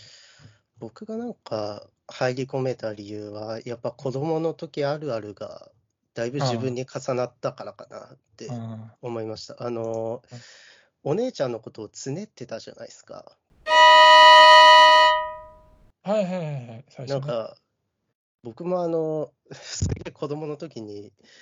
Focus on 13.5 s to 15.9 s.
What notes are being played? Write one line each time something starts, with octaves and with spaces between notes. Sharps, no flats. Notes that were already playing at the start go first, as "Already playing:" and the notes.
D#5 B5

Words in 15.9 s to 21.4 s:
あはいはいはいはい、ね。なんか、僕もあの、すげえ子供の時に、